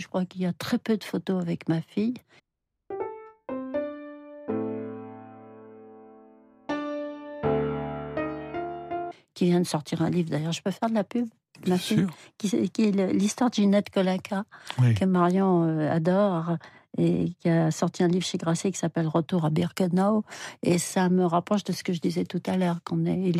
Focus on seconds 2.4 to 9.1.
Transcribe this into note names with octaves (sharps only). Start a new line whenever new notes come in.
G4
A4
C4 C5
D4 D5
A2 A3 C4
D4 D5
D2 D3 A3 C4
D#4 D#5
F4 F5
F4 F5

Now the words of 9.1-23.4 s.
qui vient de sortir un livre. D'ailleurs, je peux faire de la pub. Ma fille, qui, est l'histoire de Ginette Colinca, que Marion euh, adore et qui a sorti un livre chez Grasset qui s'appelle Retour à Birkenau. Et ça me rapproche de ce que je disais tout à l'heure, qu'on est, il